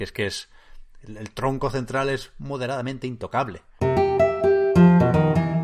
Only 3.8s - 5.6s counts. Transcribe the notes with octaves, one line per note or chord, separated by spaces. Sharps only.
C3
G4
E5
G4
F3
B2
D#3
E3